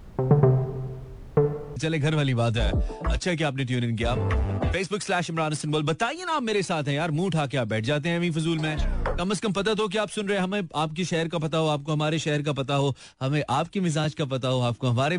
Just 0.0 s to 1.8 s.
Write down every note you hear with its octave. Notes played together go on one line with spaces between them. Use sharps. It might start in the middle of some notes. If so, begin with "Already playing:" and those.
C3
D3
C3
D3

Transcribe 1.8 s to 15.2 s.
चले, घर वाली बात है। अच्छा कि आपने ट्यून इन किया। फेसबुक स्लैश इमरान हसन बोल, बताइए ना आप मेरे साथ हैं यार, मुँह उठा के आप बैठ जाते हैं फजूल में। कम से कम पता तो कि आप सुन रहे हैं। हमें आपके शहर का पता हो, आपको हमारे शहर का पता हो, हमें आपके मिजाज का पता हो, आपको हमारे